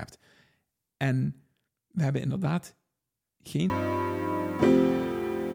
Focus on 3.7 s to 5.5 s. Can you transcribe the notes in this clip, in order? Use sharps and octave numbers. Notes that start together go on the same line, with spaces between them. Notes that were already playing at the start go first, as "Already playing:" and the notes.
Already playing: G2 F3 C4 D#4
D2 C3 F3 C4 G4